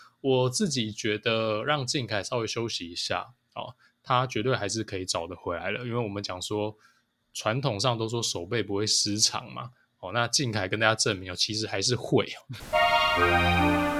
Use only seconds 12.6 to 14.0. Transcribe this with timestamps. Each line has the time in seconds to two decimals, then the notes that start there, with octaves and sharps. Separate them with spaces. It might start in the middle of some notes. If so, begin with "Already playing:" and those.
12.72 D#5 F5 A#5 C#6 F6
13.16 F2 G5 D#6
13.58 D4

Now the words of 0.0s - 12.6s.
我自己觉得让静凯稍微休息一下哦，他绝对还是可以找得回来的。因为我们讲说，传统上都说手背不会失常嘛，哦，那静凯跟大家证明哦，其实还是会哦。